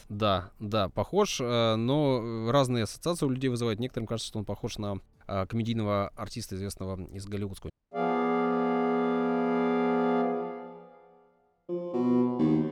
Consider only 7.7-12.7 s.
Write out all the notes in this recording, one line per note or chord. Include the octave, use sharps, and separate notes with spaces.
F3 B3 G#4 D5 F5
F3
B2
D#2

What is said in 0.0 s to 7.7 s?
Да, да, похож, э, но разные ассоциации у людей вызывает. Некоторым кажется, что он похож на э, комедийного артиста, известного из голливудского.